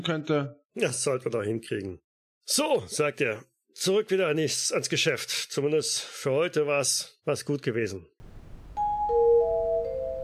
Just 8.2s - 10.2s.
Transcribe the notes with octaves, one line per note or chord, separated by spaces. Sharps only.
G#5
A#4
E5
C5